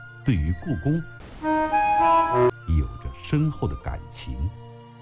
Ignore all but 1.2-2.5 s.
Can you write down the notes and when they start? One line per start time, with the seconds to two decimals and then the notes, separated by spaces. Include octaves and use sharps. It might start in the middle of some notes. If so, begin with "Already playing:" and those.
1.43 D#4
1.73 G#5
1.99 E4
2.31 B2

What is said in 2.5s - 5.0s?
也有着深厚的感情。